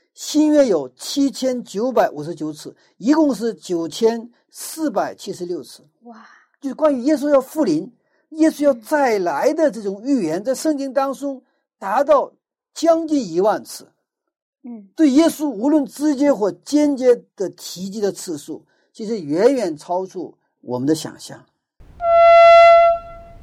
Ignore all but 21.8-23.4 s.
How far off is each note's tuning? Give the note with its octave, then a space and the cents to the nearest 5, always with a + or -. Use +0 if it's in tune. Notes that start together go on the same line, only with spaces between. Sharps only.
E5 +45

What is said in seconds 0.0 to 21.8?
新约有七千九百五十九次，一共是九千四百七十六次。哇！就是关于耶稣要复临、耶稣要再来的这种预言，在圣经当中达到将近一万次。嗯，对耶稣无论直接或间接的提及的次数，其实远远超出我们的想象。